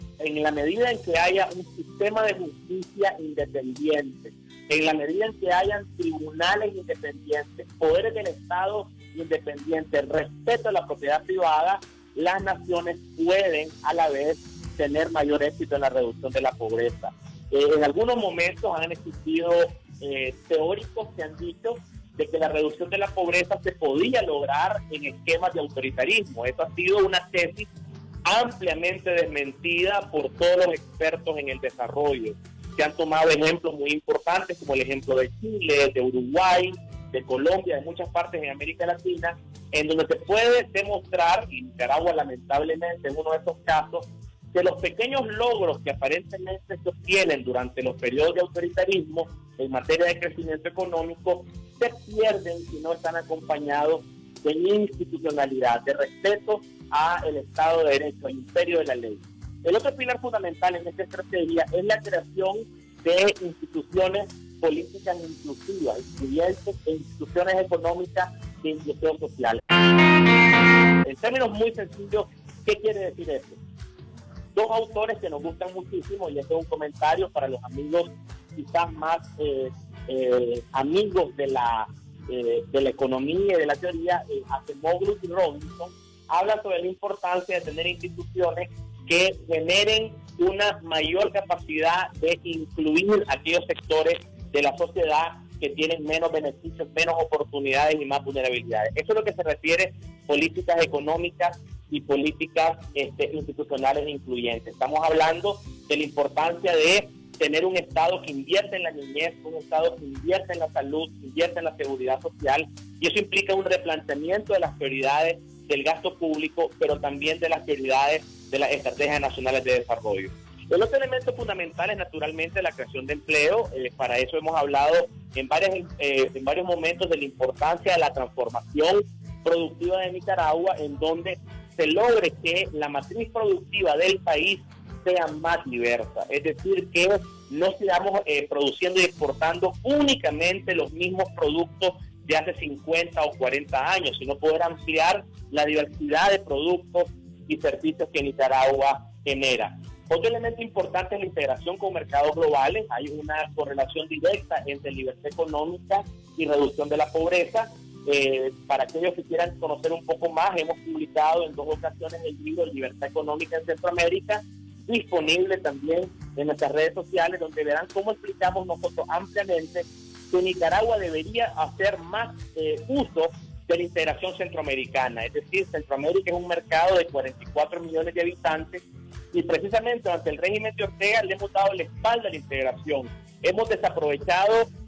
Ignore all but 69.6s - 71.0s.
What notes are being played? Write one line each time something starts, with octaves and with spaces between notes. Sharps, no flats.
F2 F3 F4
D#4
A#3
F2 F3 A#3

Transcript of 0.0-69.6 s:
en la medida en que haya un sistema de justicia independiente, en la medida en que hayan tribunales independientes, poderes del Estado independientes, respeto a la propiedad privada, las naciones pueden a la vez tener mayor éxito en la reducción de la pobreza. Eh, en algunos momentos han existido eh, teóricos que han dicho de que la reducción de la pobreza se podía lograr en esquemas de autoritarismo. Eso ha sido una tesis ampliamente desmentida por todos los expertos en el desarrollo. Se han tomado ejemplos muy importantes como el ejemplo de Chile, de Uruguay, de Colombia, de muchas partes en América Latina, en donde se puede demostrar, y Nicaragua lamentablemente es uno de esos casos, que los pequeños logros que aparentemente se obtienen durante los periodos de autoritarismo en materia de crecimiento económico se pierden si no están acompañados de institucionalidad, de respeto a el Estado de Derecho, al imperio de la ley. El otro pilar fundamental en esta estrategia es la creación de instituciones políticas inclusivas, incluyentes e instituciones económicas de inclusión social.